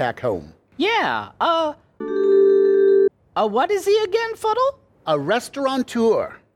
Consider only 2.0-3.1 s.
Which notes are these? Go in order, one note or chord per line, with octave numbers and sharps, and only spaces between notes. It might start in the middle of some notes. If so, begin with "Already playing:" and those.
Already playing: A3 D4 F#4 A4
G4
A4
G4
A4
G4
A4
G4
A4
G4
A4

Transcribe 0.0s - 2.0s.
back home, Yeah, uh,